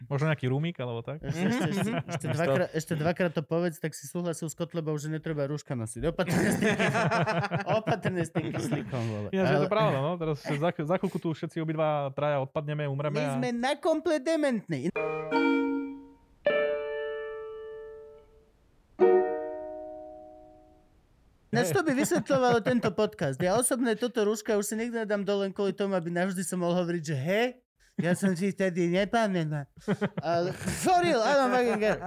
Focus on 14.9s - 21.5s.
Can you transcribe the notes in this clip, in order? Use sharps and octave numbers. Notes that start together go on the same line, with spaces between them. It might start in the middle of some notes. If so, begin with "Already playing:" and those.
D#3 A4
C#4 E4 A#4 G#5
A4 D5
D#4 F#4 A#4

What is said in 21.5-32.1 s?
Ináč to by vysvetľovalo tento podcast. Ja osobne toto rúška už si nikdy nedám dole kvôli tomu, aby navždy som mohol hovoriť, že he, ja som si vtedy nepamätá. Ale fucking care.